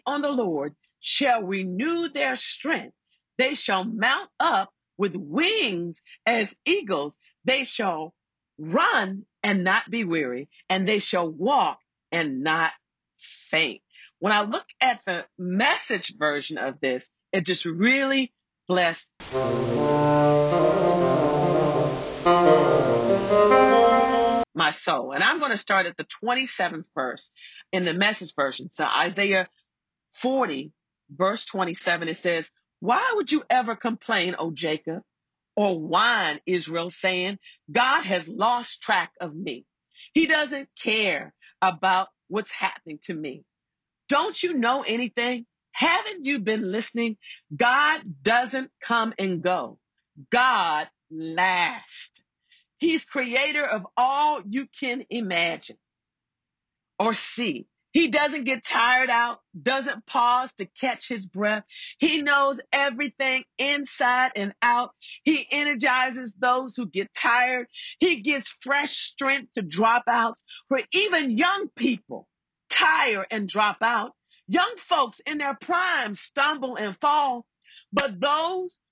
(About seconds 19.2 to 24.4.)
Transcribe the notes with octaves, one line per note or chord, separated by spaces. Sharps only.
C3
A#2
C3
A#2
D3
F3
D#3
G3
F3
C3
D#3
D3
F3
D#3
D3
C3
F3
D#3
D3
C3
A#2
G3
G#3
C4
A#3
C4
A#3